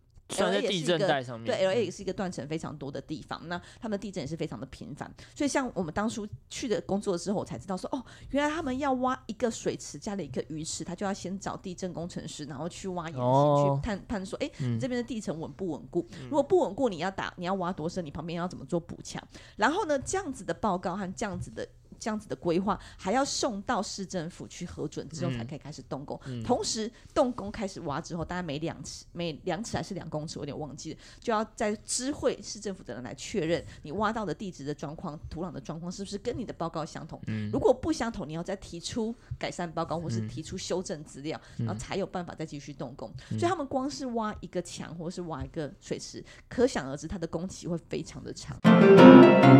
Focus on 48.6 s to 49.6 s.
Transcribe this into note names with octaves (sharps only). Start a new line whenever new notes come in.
F3 A3 A#3
G3 G4
C#3 G3 G#3 C4 F4 A#4
E5
C3 C#4 F5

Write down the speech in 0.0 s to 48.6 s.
算在地震带上面，对，LA 也是一个断层非常多的地方。嗯、那他们的地震也是非常的频繁，所以像我们当初去的工作之后，我才知道说，哦，原来他们要挖一个水池加了一个鱼池，他就要先找地震工程师，然后去挖岩石、哦、去探判说，哎，你这边的地层稳不稳固？嗯、如果不稳固，你要打，你要挖多深？你旁边要怎么做补强？然后呢，这样子的报告和这样子的。这样子的规划还要送到市政府去核准之后才可以开始动工。嗯嗯、同时动工开始挖之后，大概每两尺、每两尺还是两公尺，我有点忘记了，就要在知会市政府的人来确认你挖到的地质的状况、土壤的状况是不是跟你的报告相同。嗯、如果不相同，你要再提出改善报告或是提出修正资料，嗯、然后才有办法再继续动工。嗯、所以他们光是挖一个墙或是挖一个水池，可想而知它的工期会非常的长。